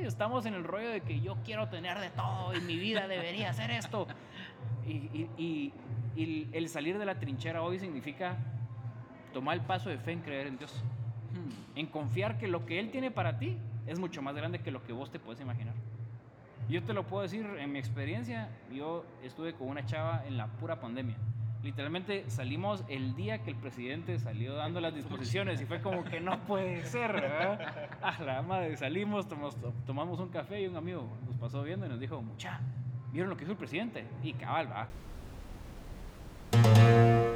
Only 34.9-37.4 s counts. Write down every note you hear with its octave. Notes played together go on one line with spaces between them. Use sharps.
A#2
A2
A#2